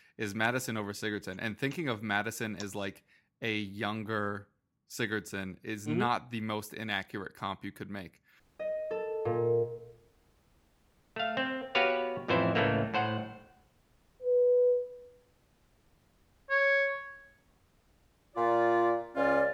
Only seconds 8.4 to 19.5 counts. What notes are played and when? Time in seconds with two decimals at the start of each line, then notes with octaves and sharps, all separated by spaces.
8.59 D#5
8.91 A4
9.25 A#2
11.16 A3 F5
11.37 C4
11.75 B3 F#4 G4 B4 C#5 F5
12.28 A1 F2 E3 E4 C5
12.55 C#2 A2 E3 A3 A#3
12.94 A2 C5 F#5
14.22 B4
16.50 C#5
18.35 A#2 F4 D5
19.15 C#2 C#4 F4 D5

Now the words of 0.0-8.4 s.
Is Maddison over Sigurdsson? And thinking of Maddison as like a younger Sigurdsson is Mhm. not the most inaccurate comp you could make.